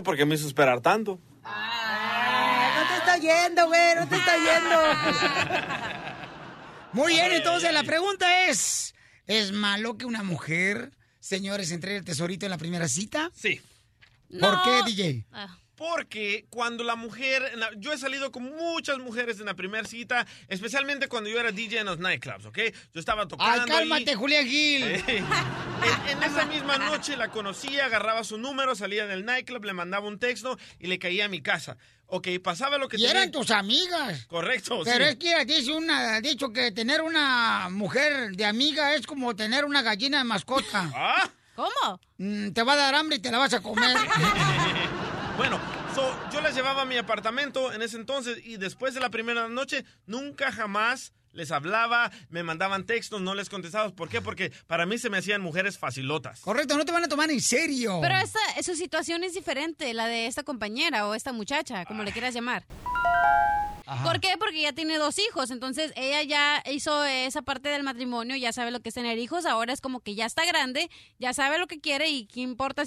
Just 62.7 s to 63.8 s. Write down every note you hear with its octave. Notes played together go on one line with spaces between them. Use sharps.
B5
F6
F5
G6
G#5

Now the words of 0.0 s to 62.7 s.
Porque me hizo esperar tanto. Ay, no te está yendo, güey, no te está yendo. Muy bien, entonces la pregunta es, ¿es malo que una mujer, señores, entregue el tesorito en la primera cita? Sí. ¿Por qué, DJ? Porque cuando la mujer, la- yo he salido con muchas mujeres en la primera cita, especialmente cuando yo era DJ en los nightclubs, ¿ok? Yo estaba tocando. Ay, cálmate, ahí. Julián Gil. Eh, en, en esa misma noche la conocía, agarraba su número, salía del nightclub, le mandaba un texto y le caía a mi casa. Ok, pasaba lo que Y eran tus amigas. Correcto, Pero sí. es que dice una, dicho que tener una mujer de amiga es como tener una gallina de mascota. ¿Ah? ¿Cómo? te va a dar hambre y te la vas a comer. Bueno, yo las llevaba a mi apartamento en ese entonces y después de la primera noche nunca jamás les hablaba, me mandaban textos, no les contestaba. ¿Por qué? Porque para mí se me hacían mujeres facilotas. Correcto, no te van a tomar en serio. Pero esta, su situación es diferente, la de esta compañera o esta muchacha, como le quieras llamar.